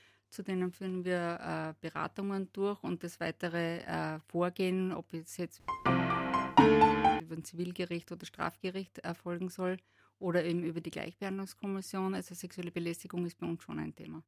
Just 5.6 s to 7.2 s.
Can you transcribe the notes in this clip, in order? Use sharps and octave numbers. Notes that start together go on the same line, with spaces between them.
C6
C2 C3 F3 D6
D6
C6
D#2 D3 A3 A#5
A5
G5